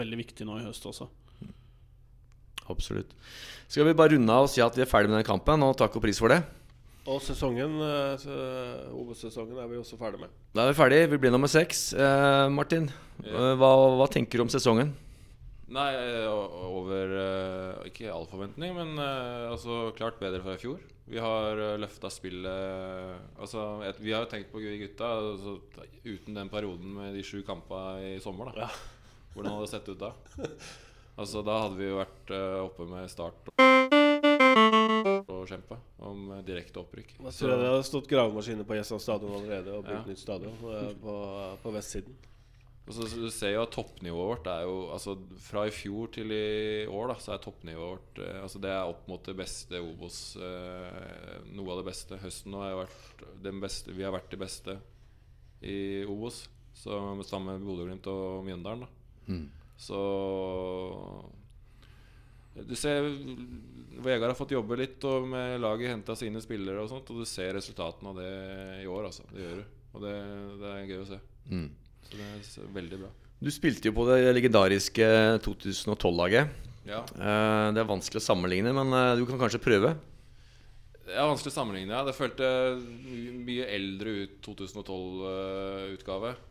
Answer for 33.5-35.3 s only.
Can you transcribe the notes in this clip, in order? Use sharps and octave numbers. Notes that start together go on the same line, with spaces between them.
C4
D4
D4
C4
A3
A3
A3
G3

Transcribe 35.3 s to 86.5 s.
og kjempe om eh, direkte opprykk. Jeg tror det hadde stått gravemaskiner på Gjesland stadion allerede og bygd Ja. nytt stadion eh, på, på vestsiden. Og så Du ser jo at toppnivået vårt er jo Altså Fra i fjor til i år da Så er toppnivået vårt eh, Altså Det er opp mot det beste Obos. Eh, noe av det beste. Høsten nå har vært den beste Vi har vært de beste i Obos. Så Sammen med Bodø-Glimt og Mjøndalen. da Mm. Så Du ser Vegard har fått jobbe litt og med laget henta sine spillere og sånt, og du ser resultatene av det i år, altså. Det gjør du. Og det, det er gøy å se. Mm. Så det er veldig bra. Du spilte jo på det legendariske 2012-laget. Ja. Eh, det er vanskelig å sammenligne, men eh, du kan kanskje prøve? Det er vanskelig å sammenligne. Ja. Det følte mye eldre ut 2012-utgave.